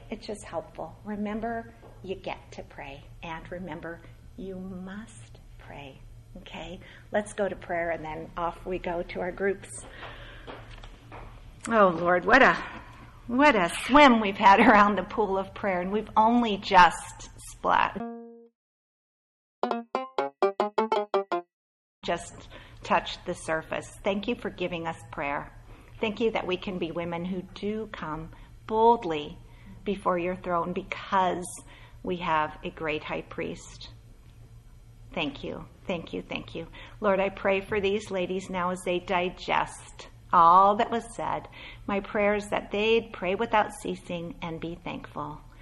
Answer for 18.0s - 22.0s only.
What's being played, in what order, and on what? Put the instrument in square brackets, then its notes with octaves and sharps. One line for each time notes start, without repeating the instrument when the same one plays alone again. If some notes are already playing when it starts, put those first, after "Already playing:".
Already playing: [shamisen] A#3
B3
A#3
C4
C#3 C#4
G3 G4
G#3 G#4
A3 A4
A4
G#3 G#4
G3 G4
F3 F4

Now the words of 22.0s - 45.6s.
just touched the surface. Thank you for giving us prayer. Thank you that we can be women who do come boldly before your throne because we have a great high priest. Thank you, thank you, thank you. Lord, I pray for these ladies now as they digest all that was said. My prayer is that they'd pray without ceasing and be thankful.